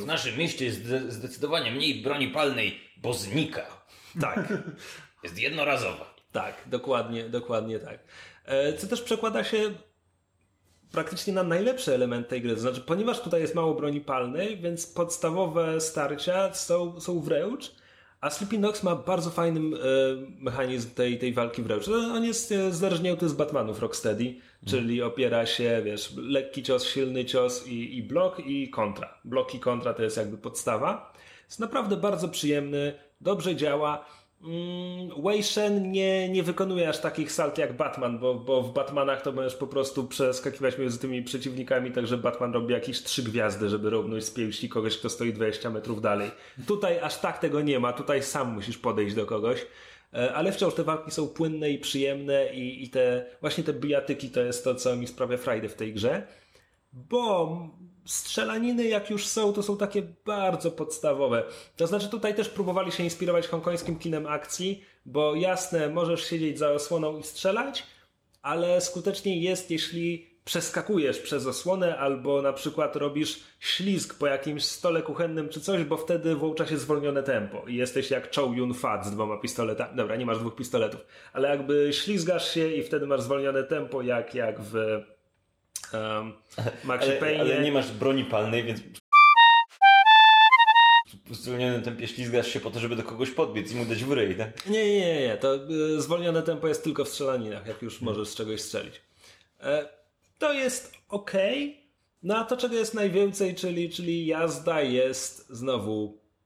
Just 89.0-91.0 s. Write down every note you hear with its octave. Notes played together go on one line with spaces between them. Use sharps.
D6
A#5
G5
A5
C6
A#5
A5
A#5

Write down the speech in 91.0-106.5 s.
w zwolnionym tempie ślizgasz się po to, żeby do kogoś podbiec i mu dać w ryj, tak? Nie, nie, nie, nie. To y, zwolnione tempo jest tylko w strzelaninach, jak już możesz z czegoś strzelić. E, to jest ok, No a to, czego jest najwięcej, czyli, czyli jazda jest znowu